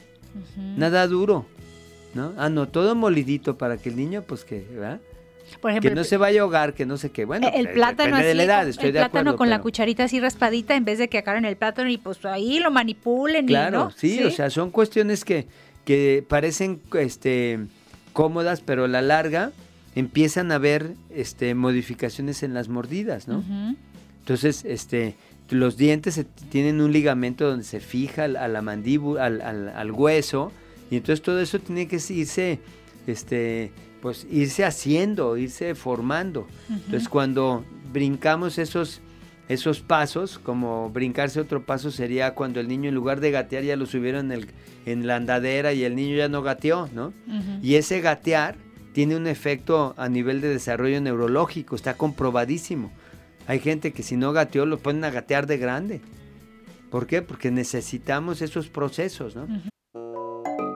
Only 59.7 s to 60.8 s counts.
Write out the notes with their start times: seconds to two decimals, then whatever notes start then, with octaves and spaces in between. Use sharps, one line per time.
59.95 A#2
60.13 C#5 B5
60.45 D4 C#5 D#5 F#5
60.59 G1 A4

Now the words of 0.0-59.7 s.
nada duro, ¿no? Ah, no, todo molidito para que el niño, pues que, ¿verdad? Por ejemplo, que no se vaya a ahogar, que no sé qué. Bueno, el pues, plátano depende de la así, edad, estoy el de plátano acuerdo. con la cucharita así raspadita en vez de que agarren el plátano y pues ahí lo manipulen y Claro, no. sí, o sea, son cuestiones que, que parecen este, cómodas, pero a la larga empiezan a haber este, modificaciones en las mordidas, ¿no? Entonces, este, los dientes se- tienen un ligamento donde se fija a la mandíbula, al, al- al hueso, y entonces todo eso tiene que irse, este, pues irse haciendo, irse formando. Entonces cuando brincamos esos, esos pasos, como brincarse otro paso sería cuando el niño en lugar de gatear ya lo subieron en, el- en la andadera y el niño ya no gateó, ¿no? Y ese gatear tiene un efecto a nivel de desarrollo neurológico, está comprobadísimo. Hay gente que si no gateó lo ponen a gatear de grande. ¿Por qué? Porque necesitamos esos procesos, ¿no?